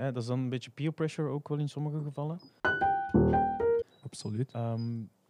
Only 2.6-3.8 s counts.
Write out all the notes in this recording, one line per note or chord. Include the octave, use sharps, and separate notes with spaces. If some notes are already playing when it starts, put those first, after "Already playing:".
F#6
G5
D#1
G5
A#4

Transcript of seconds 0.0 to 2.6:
Hè, dat is dan een beetje peer pressure ook wel in sommige gevallen.